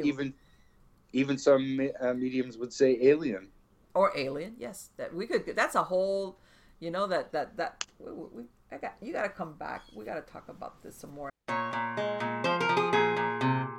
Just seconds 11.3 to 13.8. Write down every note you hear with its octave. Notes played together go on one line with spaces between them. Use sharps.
A#2 C#5
A#2
G#3
A#2
F3 C5
A#4
F3
G#4
A#2 G#4
A#2
C3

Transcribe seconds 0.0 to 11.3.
even even even some uh, mediums would say alien. or alien yes that we could that's a whole you know that that that we, we, I got you got to come back we got to talk about this some more